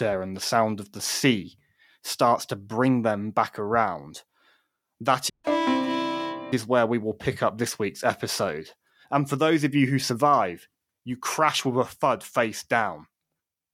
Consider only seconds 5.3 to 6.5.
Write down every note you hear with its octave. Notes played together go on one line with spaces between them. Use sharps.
D4 E4
C4
E4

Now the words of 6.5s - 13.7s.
is where we will pick up this week's episode. And for those of you who survive, you crash with a thud face down.